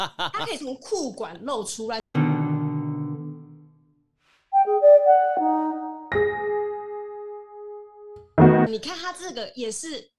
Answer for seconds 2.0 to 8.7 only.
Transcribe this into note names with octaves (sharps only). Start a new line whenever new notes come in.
B2 D3 D#3
G5
G#4
D5
F#5
D#4
G#4 A#6
D#3 A3 B3 F#4